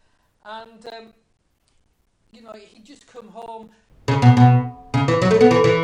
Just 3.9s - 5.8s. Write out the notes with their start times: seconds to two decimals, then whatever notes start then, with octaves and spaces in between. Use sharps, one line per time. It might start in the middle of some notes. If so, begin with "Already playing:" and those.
4.08 C#3
4.22 B2
4.37 B2
4.94 C#3
5.08 E3
5.22 F#3
5.31 A3
5.41 B3
5.51 E3
5.64 E3